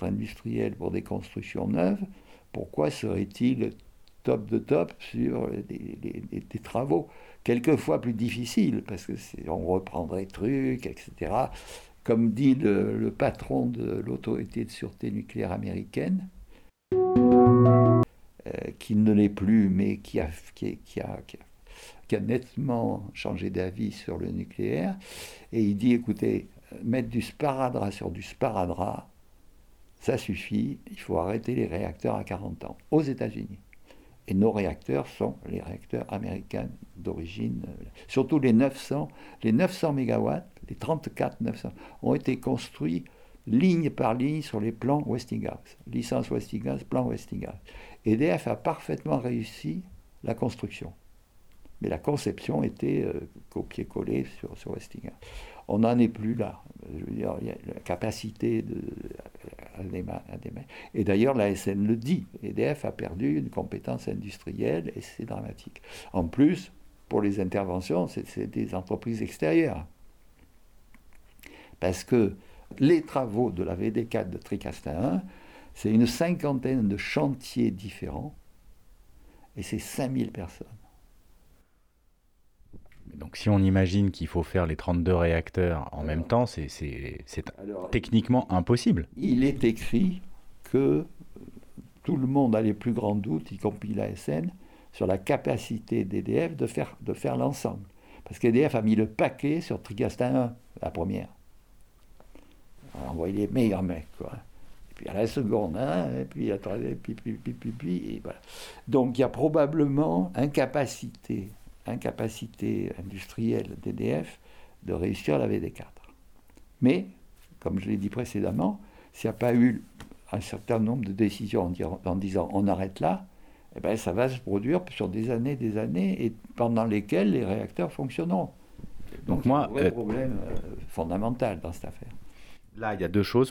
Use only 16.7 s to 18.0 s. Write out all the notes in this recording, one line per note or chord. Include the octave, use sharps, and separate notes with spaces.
F#4
B3
F#4
A#2
E5
E4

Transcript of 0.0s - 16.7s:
industriel pour des constructions neuves, pourquoi serait-il top de top sur des, travaux quelquefois plus difficiles, parce que on reprendrait trucs, etc comme dit le, patron de l'autorité de sûreté nucléaire américaine,